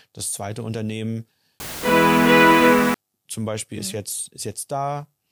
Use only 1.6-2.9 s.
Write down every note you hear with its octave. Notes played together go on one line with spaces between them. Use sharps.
E3 G#3 B3 E4 B4
B4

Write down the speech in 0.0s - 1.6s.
das zweite Unternehmen